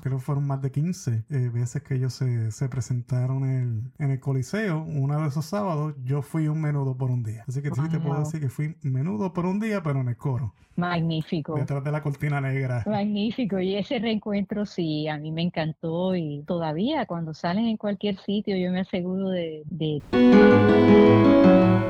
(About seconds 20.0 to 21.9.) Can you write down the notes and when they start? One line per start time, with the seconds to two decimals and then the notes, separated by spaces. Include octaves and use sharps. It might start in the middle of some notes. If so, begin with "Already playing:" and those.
20.13 B3 F#4
20.32 G#3 D4
20.50 G#2 D4
20.68 B3 E4
20.88 G#3
21.06 A2
21.24 C#4
21.44 F#3
21.62 A2